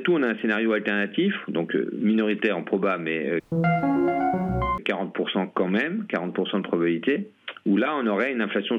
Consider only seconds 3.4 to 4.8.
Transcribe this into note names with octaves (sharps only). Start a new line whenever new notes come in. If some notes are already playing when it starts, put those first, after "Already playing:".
E3
F5
C#4
F4
F5
F#5
F#3
B1
C6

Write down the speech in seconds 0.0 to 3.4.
tout, on a un scénario alternatif, donc euh, minoritaire en proba, mais